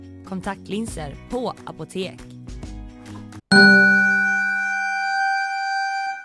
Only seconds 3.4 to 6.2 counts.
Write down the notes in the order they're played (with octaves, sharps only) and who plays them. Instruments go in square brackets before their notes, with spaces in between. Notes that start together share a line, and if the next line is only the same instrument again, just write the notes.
[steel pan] G3 [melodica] G5 [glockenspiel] F#6